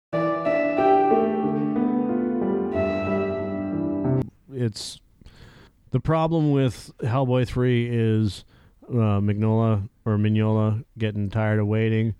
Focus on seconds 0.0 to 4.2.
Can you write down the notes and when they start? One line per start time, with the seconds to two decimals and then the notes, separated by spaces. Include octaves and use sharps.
0.13 E3 D5
0.45 D4 E5
0.78 G4 G5
1.11 A3
1.43 D3
1.76 B3
2.09 F4
2.41 G3
2.74 G2 E5
3.07 G3
3.39 D4
3.72 E3
4.04 C3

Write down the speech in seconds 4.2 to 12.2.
it's the problem with Hellboy three is uh, Mignola or Mignola getting tired of waiting.